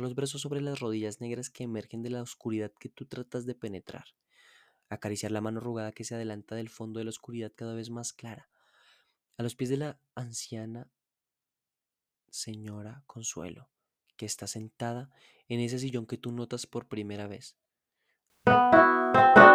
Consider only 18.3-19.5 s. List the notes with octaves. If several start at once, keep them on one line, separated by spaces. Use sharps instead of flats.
B3
E4 F#4
C4
B3 C4 D4 F#4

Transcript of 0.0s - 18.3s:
los brazos sobre las rodillas negras que emergen de la oscuridad que tú tratas de penetrar, acariciar la mano arrugada que se adelanta del fondo de la oscuridad cada vez más clara, a los pies de la anciana señora Consuelo, que está sentada en ese sillón que tú notas por primera vez.